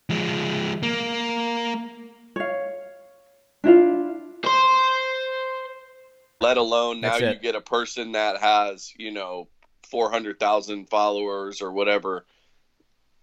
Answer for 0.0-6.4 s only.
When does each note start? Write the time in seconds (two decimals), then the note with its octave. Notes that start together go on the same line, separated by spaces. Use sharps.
0.10 F3 G#3
0.83 A#3
2.36 C#5 F5
3.64 D4 E4 F4 F5
4.45 C5 C6